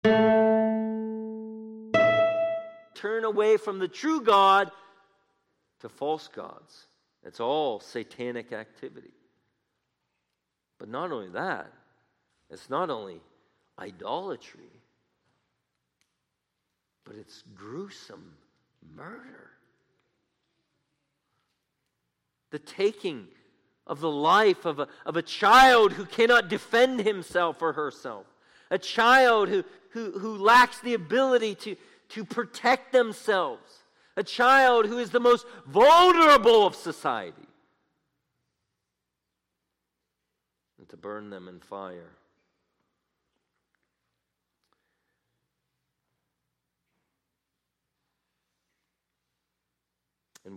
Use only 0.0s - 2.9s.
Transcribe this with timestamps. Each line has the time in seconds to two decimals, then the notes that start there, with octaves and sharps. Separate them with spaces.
0.04 A3
1.94 E5